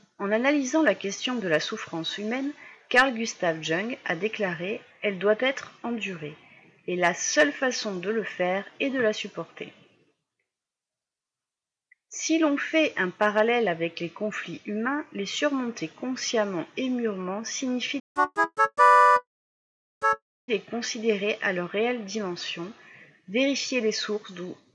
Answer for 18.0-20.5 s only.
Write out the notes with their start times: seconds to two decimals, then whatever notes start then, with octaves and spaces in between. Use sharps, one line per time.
18.17 D4 F#4
18.37 E4 G#4
18.58 A4 C#5
18.78 B4 D5
20.03 A4 C#5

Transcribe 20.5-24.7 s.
les considérer à leur réelle dimension, vérifier les sources d'où